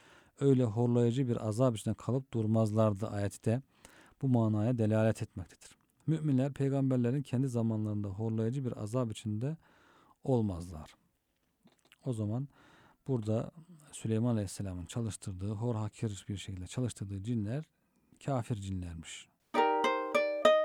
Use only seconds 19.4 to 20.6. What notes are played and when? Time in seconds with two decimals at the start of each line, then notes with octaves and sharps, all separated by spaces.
19.54 D#4 G4 A#4 D5
19.84 C5
20.15 D5
20.45 D#5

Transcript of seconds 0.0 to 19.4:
öyle horlayıcı bir azap içinde kalıp durmazlardı ayeti de bu manaya delalet etmektedir. Müminler peygamberlerin kendi zamanlarında horlayıcı bir azap içinde olmazlar. O zaman burada Süleyman Aleyhisselam'ın çalıştırdığı, hor hakir bir şekilde çalıştırdığı cinler kafir cinlermiş.